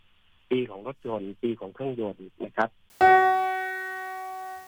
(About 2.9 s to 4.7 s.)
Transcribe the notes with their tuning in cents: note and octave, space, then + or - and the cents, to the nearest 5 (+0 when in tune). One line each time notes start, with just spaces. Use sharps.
F#4 +25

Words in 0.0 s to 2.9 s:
ปีของรถยนต์ปีของเครื่องยนต์นะครับ